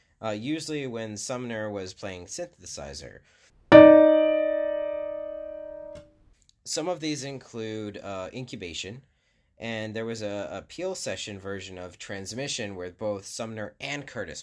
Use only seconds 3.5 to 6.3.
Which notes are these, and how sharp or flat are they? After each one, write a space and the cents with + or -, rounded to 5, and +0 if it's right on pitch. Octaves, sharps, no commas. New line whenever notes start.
D#4 +0 D5 +0